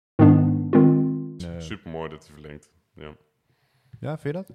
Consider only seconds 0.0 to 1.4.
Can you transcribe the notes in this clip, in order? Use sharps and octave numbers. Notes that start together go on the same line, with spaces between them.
G#2 D#3 G#3 B3 D4
D#3 G#3 C4 F4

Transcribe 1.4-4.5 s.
eh, super mooi dat hij verlengt. Ja. Ja, vind je dat?